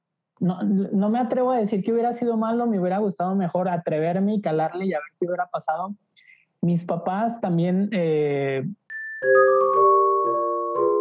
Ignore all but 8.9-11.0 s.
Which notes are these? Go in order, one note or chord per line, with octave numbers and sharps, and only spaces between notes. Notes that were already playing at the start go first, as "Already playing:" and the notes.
Already playing: A6
G4 C5 G#6
D#6
D6
C#6
G4 A#4 D5 C#6
F4 A#4 D5
F4 G#4 B4 C6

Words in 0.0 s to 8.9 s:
no, me atrevo a decir que hubiera sido malo, me hubiera gustado mejor atreverme y calarle y a ver qué hubiera pasado. Mis papás también eh,